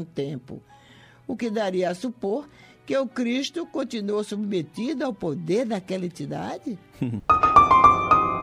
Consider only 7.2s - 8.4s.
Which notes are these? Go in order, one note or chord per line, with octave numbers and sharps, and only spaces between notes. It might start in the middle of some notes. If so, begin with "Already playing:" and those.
D#6
D#6
D6
C6
D6
D#6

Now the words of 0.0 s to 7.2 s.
tempo, o que daria a supor que o Cristo continuou submetido ao poder daquela entidade?